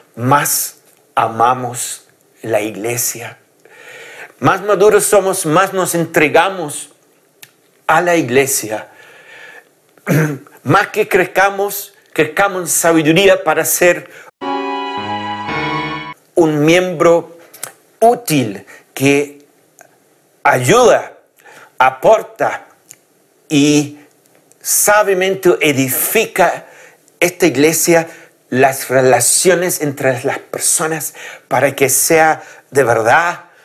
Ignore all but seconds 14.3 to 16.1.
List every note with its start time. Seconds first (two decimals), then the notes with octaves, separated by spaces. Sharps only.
14.42 C#4 F#4 G4 G#5 B5
14.97 G#2
15.48 D2 D#3 B5 C#6